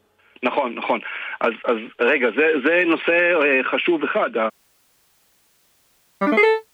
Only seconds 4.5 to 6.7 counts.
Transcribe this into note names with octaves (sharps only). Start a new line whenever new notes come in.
G3
D4
A3
G#4
A4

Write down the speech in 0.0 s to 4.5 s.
נכון, נכון. אז, אז רגע, זה, זה נושא אה, חשוב אחד.